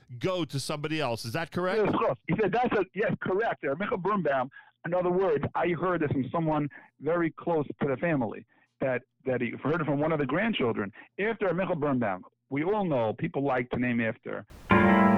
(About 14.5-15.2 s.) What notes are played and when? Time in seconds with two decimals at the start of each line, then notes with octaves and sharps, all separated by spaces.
14.71 A2 G3 A#3 F4
14.89 E4